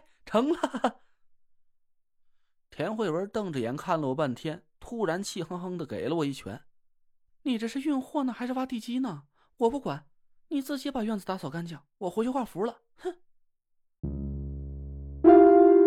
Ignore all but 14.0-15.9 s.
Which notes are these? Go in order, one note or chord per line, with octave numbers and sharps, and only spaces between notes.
C#2
E4 F4 G4 F5